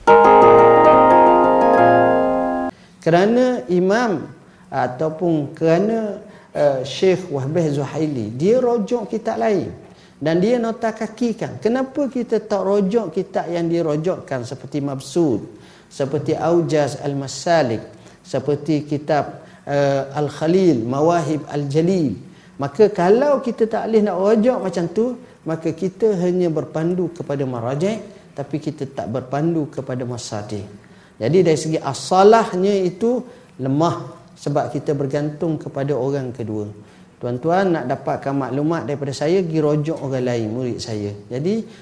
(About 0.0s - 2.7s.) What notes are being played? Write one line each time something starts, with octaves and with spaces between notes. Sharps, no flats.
G#3 A#4
C4 G#4
A#2 G#4
C4 A#4
D#3
D#5
C4
F3 G#5
F3 F5
F3 F5
A#3 G#5
A#2 F5 G#5